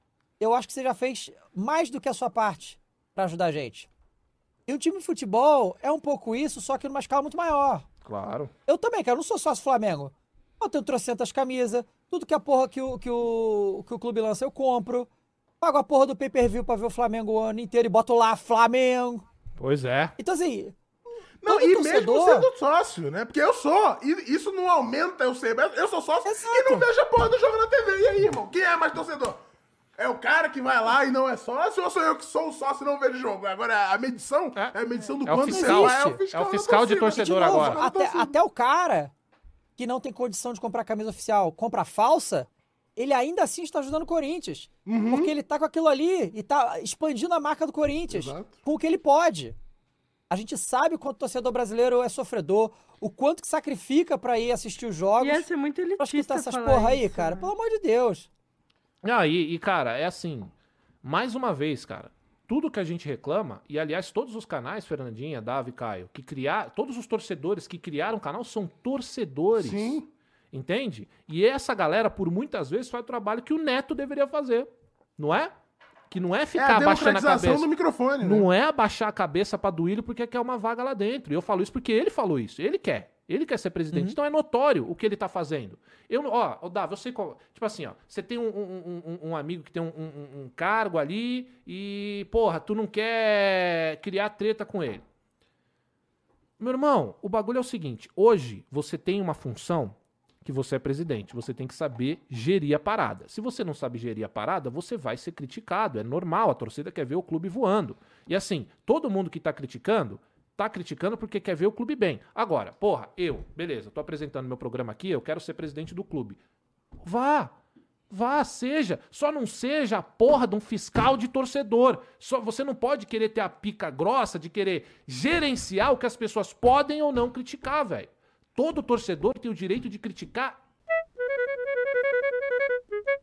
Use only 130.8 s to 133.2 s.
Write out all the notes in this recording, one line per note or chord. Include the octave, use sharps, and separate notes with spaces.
E5
B4
C#5
B4
C#5
B4
C#5
B4
C#5
B4
C#5
B4
C#5
B4
C#5
B4
C#5
B4
G#4
C#5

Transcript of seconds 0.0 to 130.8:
eu acho que você já fez mais do que a sua parte para ajudar a gente. E o time de futebol é um pouco isso, só que numa escala muito maior. Claro. Eu também, cara, eu não sou sócio Flamengo. Eu tenho trocentas camisas, tudo que a porra que o, que o, que o clube lança eu compro. Pago a porra do pay-per-view pra ver o Flamengo o ano inteiro e boto lá Flamengo. Pois é. Então, assim, não, e torcedor... mesmo sendo sócio, né? Porque eu sou. E isso não aumenta eu ser. Eu sou sócio Exato. e não vejo a porra do jogo na TV. E aí, irmão? Quem é mais torcedor? É o cara que vai lá e não é sócio ou sou eu que sou o sócio e não vejo jogo? Agora, a medição é, é a medição do é quanto fiscal. É, o fiscal, é o fiscal de torcedor de novo, agora. Até, até o cara que não tem condição de comprar camisa oficial compra falsa, ele ainda assim está ajudando o Corinthians. Uhum. Porque ele tá com aquilo ali e tá expandindo a marca do Corinthians Exato. com o que ele pode. A gente sabe o quanto o torcedor brasileiro é sofredor, o quanto que sacrifica para ir assistir os jogos. Ia ser muito elitista pra escutar essas porra aí, cara. Né? Pelo amor de Deus. Ah, e, e, cara, é assim. Mais uma vez, cara. Tudo que a gente reclama, e aliás, todos os canais, Fernandinha, Davi, Caio, que criaram. Todos os torcedores que criaram o canal são torcedores. Sim. Entende? E essa galera, por muitas vezes, faz o trabalho que o Neto deveria fazer. Não é? Que não é ficar é abaixando a cabeça. do microfone, né? Não é abaixar a cabeça pra Duílio porque quer uma vaga lá dentro. E eu falo isso porque ele falou isso. Ele quer. Ele quer ser presidente. Uhum. Então é notório o que ele tá fazendo. Eu, ó, ó Davi, eu sei qual. Tipo assim, ó. Você tem um, um, um, um amigo que tem um, cargo ali e, porra, tu não quer criar treta com ele. Meu irmão, o bagulho é o seguinte: hoje você tem uma função que você é presidente. Você tem que saber gerir a parada. Se você não sabe gerir a parada, você vai ser criticado. É normal, a torcida quer ver o clube voando. E assim, todo mundo que tá criticando, tá criticando porque quer ver o clube bem. Agora, porra, eu, beleza, tô apresentando meu programa aqui, eu quero ser presidente do clube. Vá! Vá, seja. Só não seja a porra de um fiscal de torcedor. Só, você não pode querer ter a pica grossa de querer gerenciar o que as pessoas podem ou não criticar, velho. Todo torcedor tem o direito de criticar